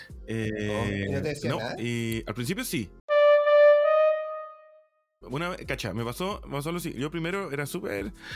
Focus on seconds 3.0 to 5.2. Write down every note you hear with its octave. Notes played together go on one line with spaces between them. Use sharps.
D5
D5
D#5